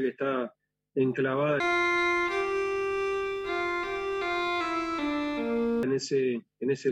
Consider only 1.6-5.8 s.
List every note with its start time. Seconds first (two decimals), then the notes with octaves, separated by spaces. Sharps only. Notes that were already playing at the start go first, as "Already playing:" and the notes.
Already playing: F4
2.30 G4
3.45 F4
3.83 G4
4.22 F4
4.60 E4
4.98 D4
5.38 A#3